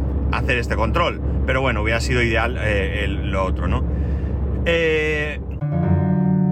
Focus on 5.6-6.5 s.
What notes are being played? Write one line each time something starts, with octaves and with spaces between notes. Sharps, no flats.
D3
F2
F#2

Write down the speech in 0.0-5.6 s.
hacer este control. Pero bueno, hubiera sido ideal eh, lo otro, ¿no? Eh,